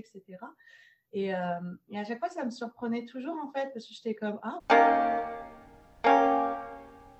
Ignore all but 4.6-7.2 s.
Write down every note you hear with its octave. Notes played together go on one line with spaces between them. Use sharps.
D#3 A#3 C#4 G4
A#3 C#4 G4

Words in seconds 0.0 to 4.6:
etc. Et, euh, et, à chaque fois, ça me surprenait toujours, en fait, parce que j'étais comme, ah